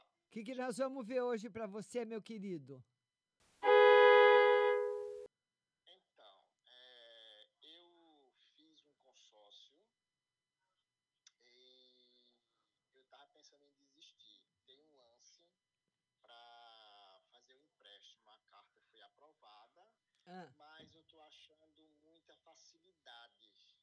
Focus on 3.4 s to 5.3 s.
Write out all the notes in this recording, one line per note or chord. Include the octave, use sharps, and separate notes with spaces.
G#4 B4